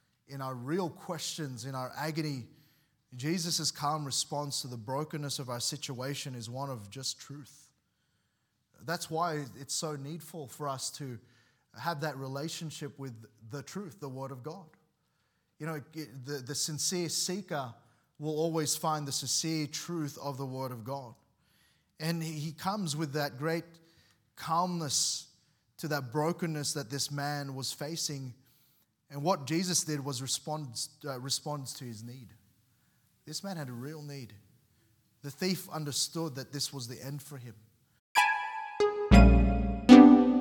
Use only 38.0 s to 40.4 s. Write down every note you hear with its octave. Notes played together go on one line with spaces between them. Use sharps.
G#5 A5 B5 G#6 D7
G#4
A#1 G3 A3 C#4 F5 D#7
B3 C4 D4 G4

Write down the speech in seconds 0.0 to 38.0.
in our real questions, in our agony, Jesus' calm response to the brokenness of our situation is one of just truth. That's why it's so needful for us to have that relationship with the truth, the Word of God. You know, the, the sincere seeker will always find the sincere truth of the Word of God. And he comes with that great calmness to that brokenness that this man was facing. And what Jesus did was respond, uh, to his need. This man had a real need. The thief understood that this was the end for him.